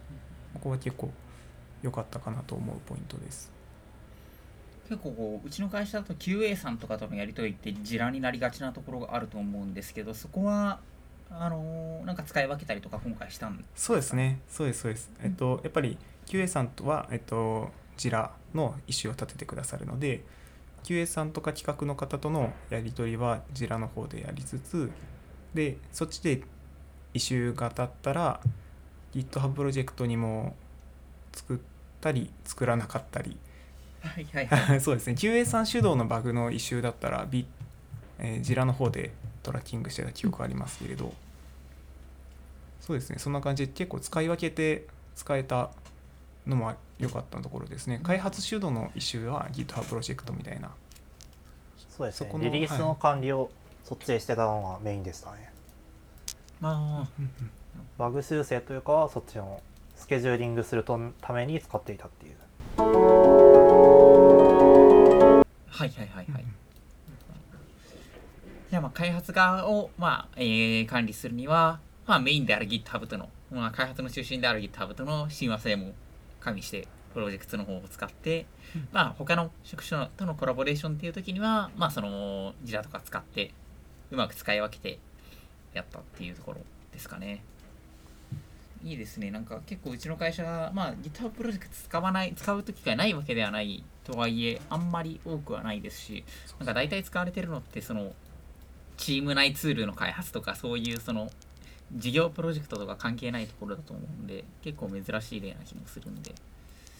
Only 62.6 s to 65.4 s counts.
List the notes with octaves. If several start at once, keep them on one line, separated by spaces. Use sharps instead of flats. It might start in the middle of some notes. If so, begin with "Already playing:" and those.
A3 E4
F#3
A3
C#3
A3 F#4
C#3 G#4
F#3 A4
C#3 C#5
A3
F#3
D#3
D#5
F#3 C#5
C#3 B4
C#3
G#3 D#5
C#3
D#5
A3 C#5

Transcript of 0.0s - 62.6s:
ここは結構良かったかなと思うポイントです。結構こううちの会社だと QA さんとかとのやり取りってジラになりがちなところがあると思うんですけどそこは あのーなんか使い分けたりとか今回したん？そうですね、そうです、そうです。えっと、やっぱり QA さんとは、えっと、ジラの意思を立ててくださるので、QA さんとか企画の方とのやり取りはジラの方でやりつつ、で、そっちでイシューが立ったら、GitHub プロジェクトにも 作ったり、作らなかったり、はいはいはい。そうですね、QA さん主導のバグのイシューだったら、ビ えージラの方でトラッキングしてた記憶ありますけれど、そうですね、そんな感じで結構使い分けて使えたのも良かったところですね。開発主導のイシューは GitHub プロジェクトみたいな。そうですそこのねリリースの管理をそっちでしてたのがメインでしたね。まあ。バグ修正というかはそっちのスケジューリングするとために使っていたっていう。